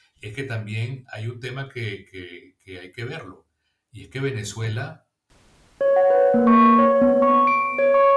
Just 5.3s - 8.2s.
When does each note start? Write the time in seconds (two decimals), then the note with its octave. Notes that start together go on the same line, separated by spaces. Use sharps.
5.81 C#5
5.96 F#5
6.10 B4
6.34 A#3
6.47 C#6
6.79 C#5
7.01 B3
7.22 C#6
7.47 D7
7.78 C#5
7.94 C#6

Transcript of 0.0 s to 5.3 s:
es que también hay un tema que, hay que verlo, y es que Venezuela